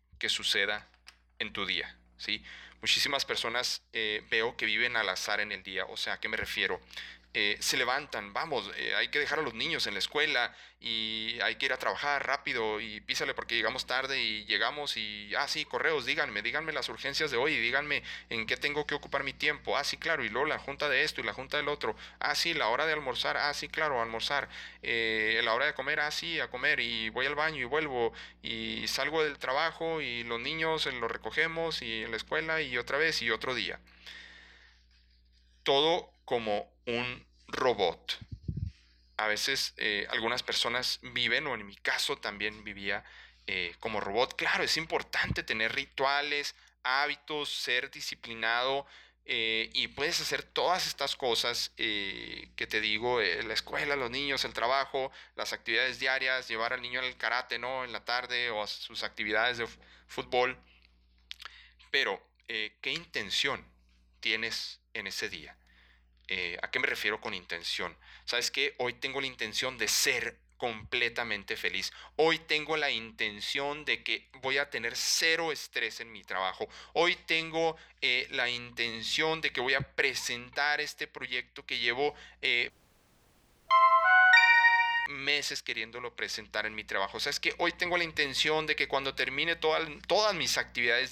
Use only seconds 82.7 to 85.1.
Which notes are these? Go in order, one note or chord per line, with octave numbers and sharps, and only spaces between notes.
E5 C6
F#5
A#5 A#6 D7